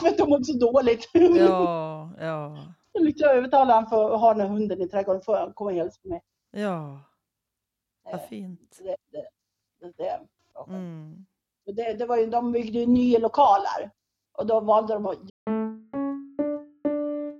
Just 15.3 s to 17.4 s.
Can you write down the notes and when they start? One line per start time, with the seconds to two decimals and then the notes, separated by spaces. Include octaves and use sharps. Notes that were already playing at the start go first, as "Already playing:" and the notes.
15.47 A3
15.93 C#4
16.39 D4
16.85 D4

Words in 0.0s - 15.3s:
för att de mådde så dåligt. Ja, ja, Då lyckades jag övertala honom för att ha den här hunden i trädgården för att komma och hälsa på mig. ja. Vad Eh, fint. Det, det, det. Mm. Det, det var ju, de byggde ju nya lokaler. Och då valde de att